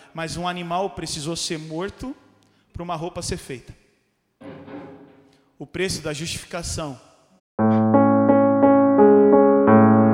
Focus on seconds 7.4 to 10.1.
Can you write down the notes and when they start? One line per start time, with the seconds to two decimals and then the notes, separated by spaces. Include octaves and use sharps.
7.59 A2
7.94 C#4
8.29 C#4
8.63 C#4
8.98 G#3
9.33 C#4
9.67 A2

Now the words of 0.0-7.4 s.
Mas um animal precisou ser morto para uma roupa ser feita. O preço da justificação